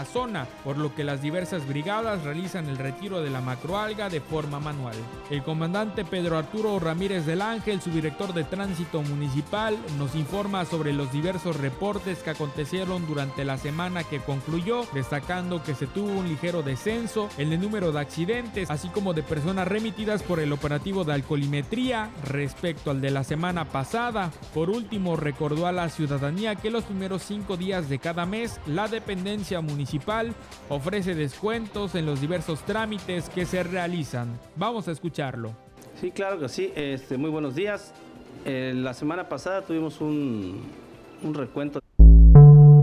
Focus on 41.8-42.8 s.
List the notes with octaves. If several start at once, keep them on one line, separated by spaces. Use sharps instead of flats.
A1
D3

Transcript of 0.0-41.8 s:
la zona por lo que las diversas brigadas realizan el retiro de la macroalga de forma manual. El comandante Pedro Arturo Ramírez del Ángel, subdirector de tránsito municipal, nos informa sobre los diversos reportes que acontecieron durante la semana que concluyó, destacando que se tuvo un ligero descenso en el número de accidentes, así como de personas remitidas por el operativo de alcoholimetría respecto al de la semana pasada. Por último, recordó a la ciudadanía que los primeros cinco días de cada mes la dependencia municipal ofrece descuentos en los diversos trámites que se realizan. Vamos a escucharlo. Sí, claro que sí. Este, muy buenos días. Eh, la semana pasada tuvimos un, recuento